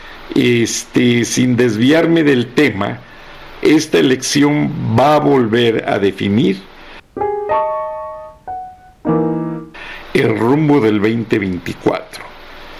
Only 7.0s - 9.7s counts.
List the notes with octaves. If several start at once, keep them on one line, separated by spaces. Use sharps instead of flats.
G4 G#4
D#5 A5 C#6
F#5
E3 A#3 D#4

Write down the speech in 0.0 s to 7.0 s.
este, sin desviarme del tema, esta elección va a volver a definir